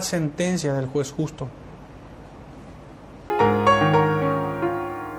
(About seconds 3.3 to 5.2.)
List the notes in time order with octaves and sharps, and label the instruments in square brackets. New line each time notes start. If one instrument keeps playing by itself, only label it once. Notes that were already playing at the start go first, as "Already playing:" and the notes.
Already playing: [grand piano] F4 G#4 G#5
G#2 A#4 A#5
C#5 C#6
D#3
A#4 A#5
C#4
F4